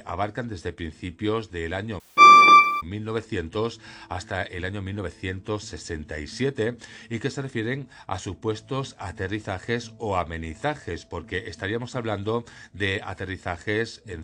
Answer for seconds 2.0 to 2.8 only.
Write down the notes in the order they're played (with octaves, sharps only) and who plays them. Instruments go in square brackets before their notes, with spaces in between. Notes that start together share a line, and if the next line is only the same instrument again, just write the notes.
[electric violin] D6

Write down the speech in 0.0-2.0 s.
abarcan desde principios del año